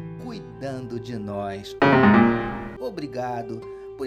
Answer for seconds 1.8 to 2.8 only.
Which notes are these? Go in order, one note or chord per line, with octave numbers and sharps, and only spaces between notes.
C#3
C3
G#2
A#2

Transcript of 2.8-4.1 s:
Obrigado por